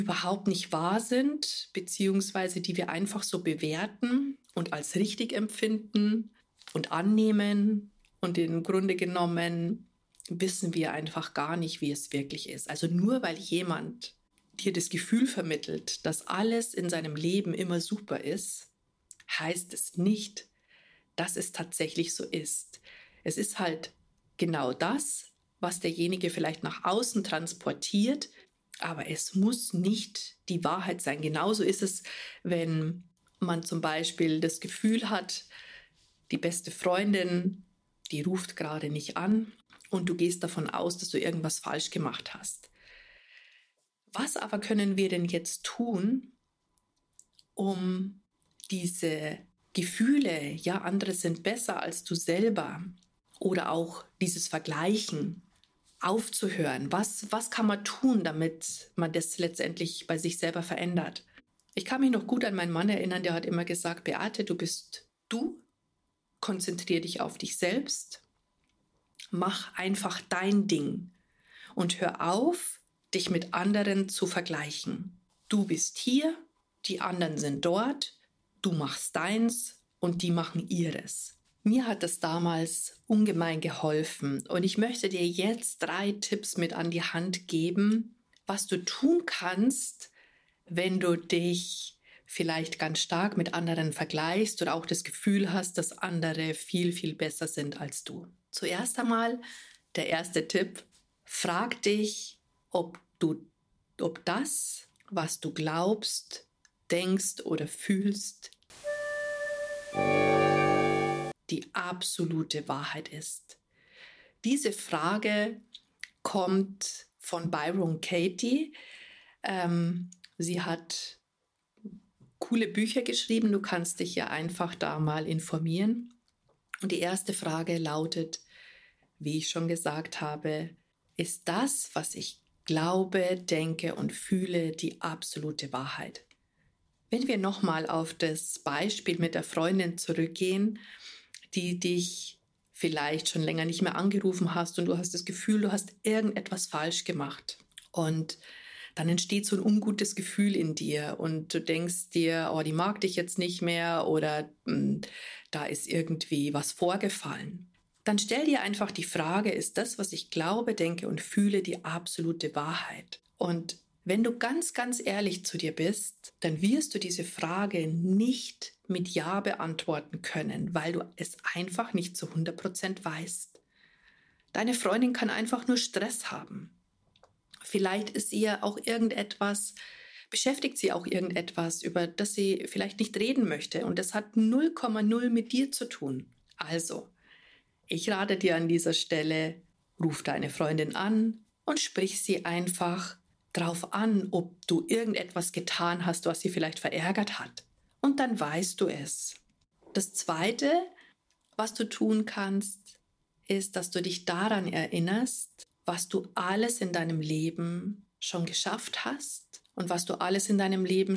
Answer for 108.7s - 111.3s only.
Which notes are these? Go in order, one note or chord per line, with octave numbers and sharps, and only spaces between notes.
D5
G1 C#5 D5 G5